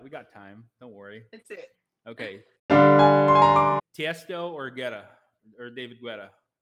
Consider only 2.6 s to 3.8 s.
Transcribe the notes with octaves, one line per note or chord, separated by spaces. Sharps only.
D3 G3 D4 F5
G#5
C6
G#5
A#5
C6
D6